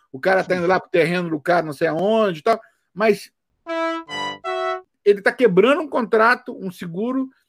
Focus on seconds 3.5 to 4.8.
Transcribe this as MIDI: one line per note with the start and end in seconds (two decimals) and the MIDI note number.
3.67 3.97 64
4.09 4.32 43
4.09 4.32 50
4.09 4.32 53
4.09 4.32 83
4.45 4.74 66
4.45 4.74 76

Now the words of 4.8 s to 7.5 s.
ele está quebrando um contrato, um seguro,